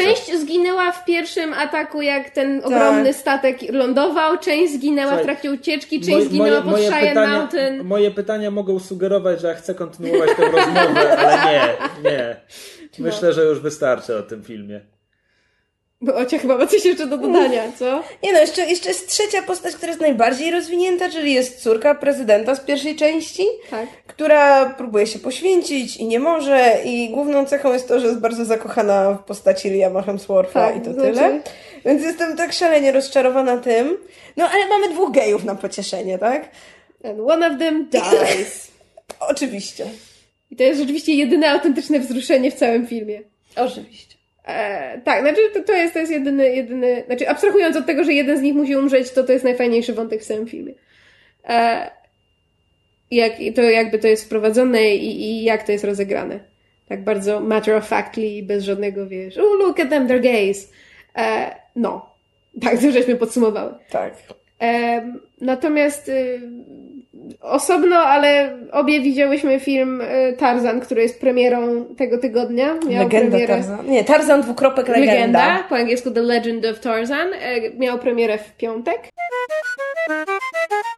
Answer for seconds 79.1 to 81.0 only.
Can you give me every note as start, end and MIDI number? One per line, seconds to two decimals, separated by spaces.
79.18 79.29 77
79.31 79.44 71
79.50 79.62 75
79.63 79.73 90
79.78 79.95 73
79.95 80.06 76
80.08 80.23 63
80.27 80.37 67
80.40 80.49 84
80.53 80.64 76
80.70 80.81 68
80.83 80.91 82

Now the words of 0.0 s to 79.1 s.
część zginęła w pierwszym ataku, jak ten ogromny statek lądował, część zginęła Słuchaj, w trakcie ucieczki, część Moje- zginęła pod Cheyenne pytania, Mountain. moje pytania mogą sugerować, że ja chcę kontynuować tę rozmowę, ale nie, nie. Myślę, że już wystarczy o tym filmie. Bo Ocia chyba ma coś jeszcze do dodania, co? Nie no, jeszcze, jeszcze jest trzecia postać, która jest najbardziej rozwinięta, czyli jest córka prezydenta z pierwszej części, Tak. która próbuje się poświęcić i nie może i główną cechą jest to, że jest bardzo zakochana w postaci Liama Hemswortha Tak, i to znaczy- tyle. Więc jestem tak szalenie rozczarowana tym. No ale mamy dwóch gejów na pocieszenie, tak? And one of them dies. Oczywiście. I to jest rzeczywiście jedyne autentyczne wzruszenie w całym filmie. Oczywiście. E, tak, znaczy to, to, jest, to jest jedyny, jedyny, znaczy abstrahując od tego, że jeden z nich musi umrzeć, to to jest najfajniejszy wątek w całym filmie. E, jak, to jakby to jest wprowadzone i, i jak to jest rozegrane. Tak bardzo matter of factly i bez żadnego, wiesz, oh look at them, they're gays. E, no. Tak, to żeśmy podsumowały. Tak. Natomiast y, osobno, ale obie widziałyśmy film y, Tarzan, który jest premierą tego tygodnia. Miał Legenda premierę, Tarzan. Nie, Tarzan dwukropek legenda. Legenda, po angielsku The Legend of Tarzan. E, miał premierę w piątek.